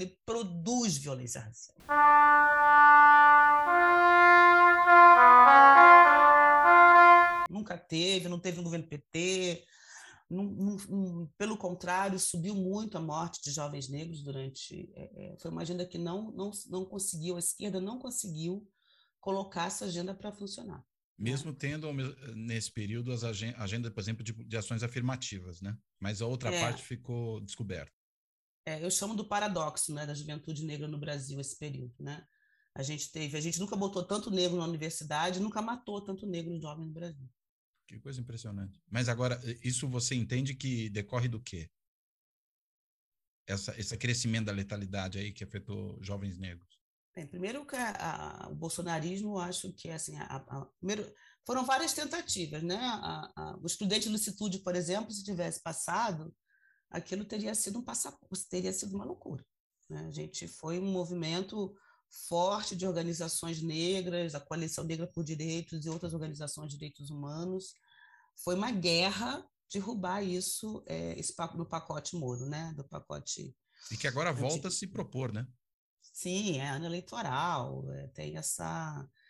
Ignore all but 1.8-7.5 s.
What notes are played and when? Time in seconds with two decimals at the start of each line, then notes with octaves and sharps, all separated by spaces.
1.90 D4
2.50 D4
3.68 F4
4.86 F4
5.16 B3
5.46 C#4
5.75 F4
6.05 D4
6.64 F4
6.94 F4